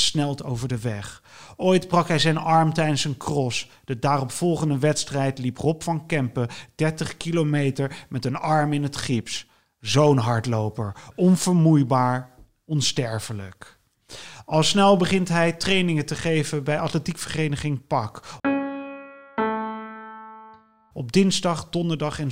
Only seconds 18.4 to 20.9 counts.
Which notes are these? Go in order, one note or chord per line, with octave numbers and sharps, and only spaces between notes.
C#4
A3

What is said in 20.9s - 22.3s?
Op dinsdag, donderdag en